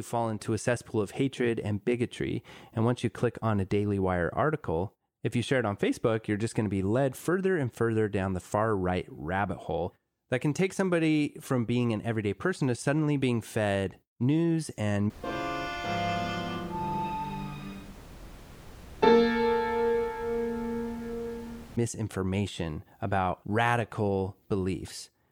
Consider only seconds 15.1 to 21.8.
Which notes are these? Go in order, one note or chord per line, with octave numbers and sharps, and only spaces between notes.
C#3 D4 E4 F4 C5 D6
G#2 E3 F3 F5
F#3 B3
D3 G3 A5 D#6
A#3 A4 A5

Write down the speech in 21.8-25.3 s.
misinformation about radical beliefs.